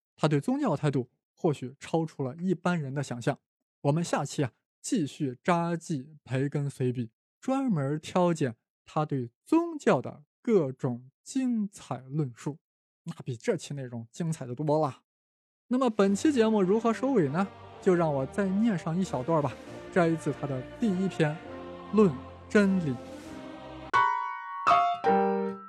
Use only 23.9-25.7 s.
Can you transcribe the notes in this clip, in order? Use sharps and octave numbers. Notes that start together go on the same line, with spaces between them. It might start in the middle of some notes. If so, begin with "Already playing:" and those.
A#5 B5 C#6 F#6
F5 C#6 D#6 E6
G3 A#4 G5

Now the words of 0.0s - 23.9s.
他对宗教态度或许超出了一般人的想象。我们下期啊。继续扎记培根随笔，专门挑拣他对宗教的各种精彩论述，那比这期内容精彩的多了。那么本期节目如何收尾呢？就让我再念上一小段吧，摘自他的第一篇《论真理》。